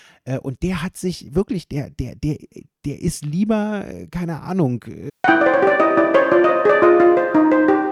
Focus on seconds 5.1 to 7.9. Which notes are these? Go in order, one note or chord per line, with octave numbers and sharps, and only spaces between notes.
F#5
E4 G5
D5
C5
C#5
G4 D5
E4 D#5
E4 D5
C5 C#5
F4 D5
D#5
C5
G#4 D5
F4 D#5
F4
C5
D#4
C5
G4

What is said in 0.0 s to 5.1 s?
Äh, und der hat sich wirklich, der, der, der, der ist lieber, äh, keine Ahnung,